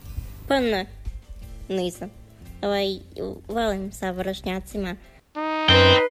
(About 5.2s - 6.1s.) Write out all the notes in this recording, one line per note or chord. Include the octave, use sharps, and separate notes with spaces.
D#4
F#2 B4 C5 G5